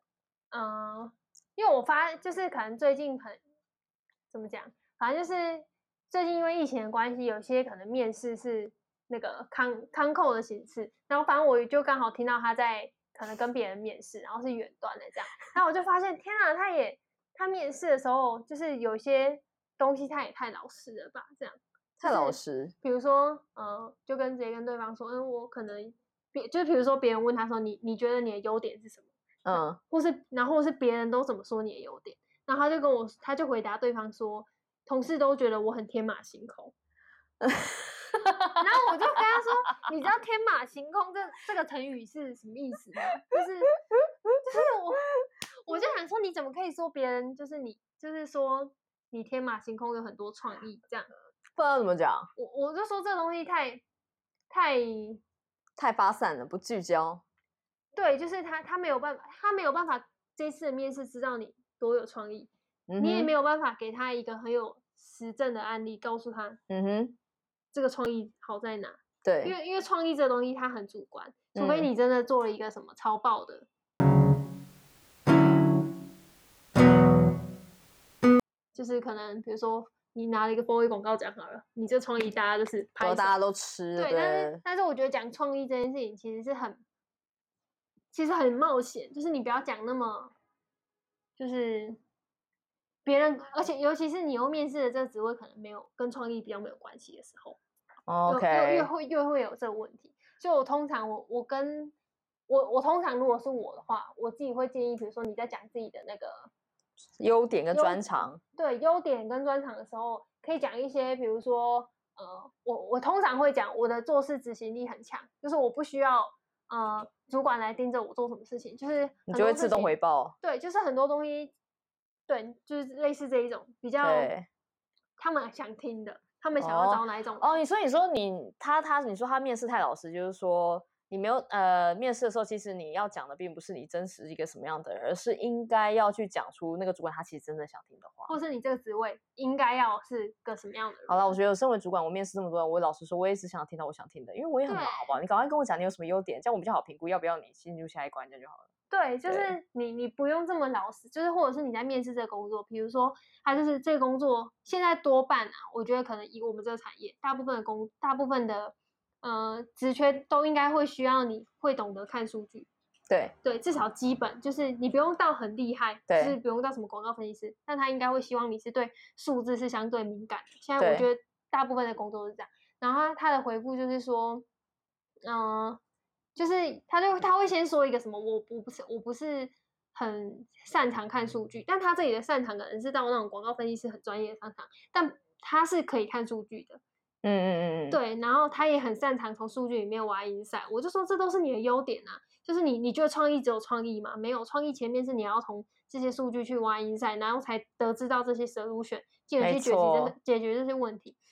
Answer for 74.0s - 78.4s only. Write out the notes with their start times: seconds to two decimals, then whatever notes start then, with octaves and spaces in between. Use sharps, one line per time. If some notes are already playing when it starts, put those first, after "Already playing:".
Already playing: D2 C#3 F#3
75.27 D3 F#3 C#4 E4
76.76 E2 B2 F#3 B3
78.24 B3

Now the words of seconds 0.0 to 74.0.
嗯、呃，因为我发，就是可能最近很怎么讲，反正就是最近因为疫情的关系，有些可能面试是那个康康扣的形式，然后反正我就刚好听到他在可能跟别人面试，然后是远端的这样，然后我就发现，天啊，他也。他面试的时候，就是有些东西他也太老实了吧？这样太老实。比如说，呃，就跟直接跟对方说，嗯，我可能别，就是比如说别人问他说，你你觉得你的优点是什么？嗯，或是然后是别人都怎么说你的优点？然后他就跟我，他就回答对方说，同事都觉得我很天马行空。然后我就跟他说，你知道天马行空这这个成语是什么意思吗？就是就是我。我就想说，你怎么可以说别人就是你，就是说你天马行空，有很多创意这样？不知道怎么讲。我我就说这东西太太太发散了，不聚焦。对，就是他他没有办法，他没有办法这次的面试知道你多有创意，嗯、你也没有办法给他一个很有实证的案例，告诉他，嗯哼，这个创意好在哪？对，因为因为创意这东西它很主观，除非你真的做了一个什么超爆的，嗯、